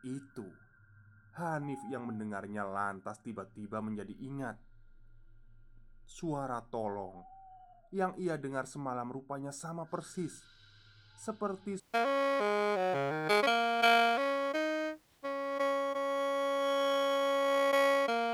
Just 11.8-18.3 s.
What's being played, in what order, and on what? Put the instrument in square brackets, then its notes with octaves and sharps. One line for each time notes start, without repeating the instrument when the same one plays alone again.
[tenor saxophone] A#3
C#4
G#3
F#3
C#3
D#3
G#3
C#4
A#3
A#3
C#4
D#4
C#4
C#4
C#4
C#4
A#3